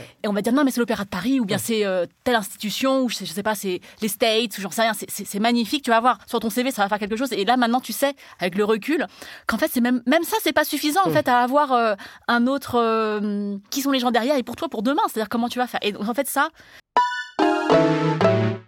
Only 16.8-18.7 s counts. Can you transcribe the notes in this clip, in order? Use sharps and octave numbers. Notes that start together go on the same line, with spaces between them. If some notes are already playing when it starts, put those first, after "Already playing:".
B5 F#6 A6
D#4 F4 G4 G#5 F6
D#3 E3 C#4 A4 B4 E5
A2 F#3 G3 E5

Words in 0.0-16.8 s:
Et on va dire non mais c'est l'Opéra de Paris ou bien c'est telle institution ou je sais, je sais pas c'est les States ou j'en sais rien c'est magnifique, tu vas voir. Sur ton CV, ça va faire quelque chose. Et là, maintenant, tu sais, avec le recul, qu'en fait, c'est même, même ça, c'est pas suffisant, en mm. fait, à avoir euh, un autre. Euh, qui sont les gens derrière et pour toi, pour demain. C'est-à-dire, comment tu vas faire? Et donc, en fait, ça,